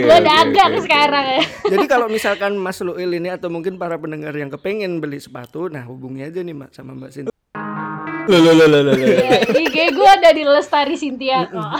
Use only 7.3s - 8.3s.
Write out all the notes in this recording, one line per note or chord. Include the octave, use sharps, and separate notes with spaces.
D#3 G#3
D#3
D#3
E4